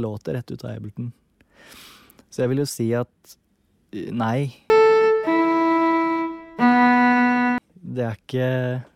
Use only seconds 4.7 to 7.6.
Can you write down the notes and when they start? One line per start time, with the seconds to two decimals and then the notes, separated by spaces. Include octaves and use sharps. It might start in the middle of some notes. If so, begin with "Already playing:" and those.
Already playing: A4
5.25 E4
6.59 B3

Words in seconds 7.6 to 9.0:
det er ikke